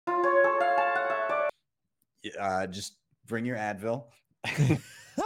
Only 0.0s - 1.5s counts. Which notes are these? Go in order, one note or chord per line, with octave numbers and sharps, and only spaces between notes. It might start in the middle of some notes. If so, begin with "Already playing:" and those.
F4
C#5
A4
F5
A5
F#5
E5
D5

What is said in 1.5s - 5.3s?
uh, just bring your Advil.